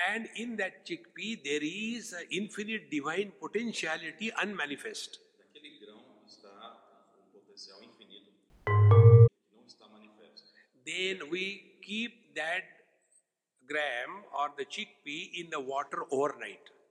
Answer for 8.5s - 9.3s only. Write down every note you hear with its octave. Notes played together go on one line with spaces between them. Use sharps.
G#2
A#2